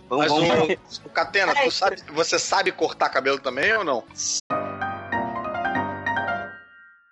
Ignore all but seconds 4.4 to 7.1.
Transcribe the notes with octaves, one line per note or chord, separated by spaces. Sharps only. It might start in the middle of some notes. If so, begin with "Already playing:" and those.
G1 G2 G3 D#5 D#6
G5 G6
C2 A#2 G3 A#3 A#5 A#6
C6
D#5 D#6
F5 F6
G5 G6
G1 G2 G3 A#5 A#6
A#5 A#6
G5 G6
F5 F6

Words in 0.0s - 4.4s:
Vamos, Mas vamos. o, o Catena, tu sabe, você sabe cortar cabelo também ou não?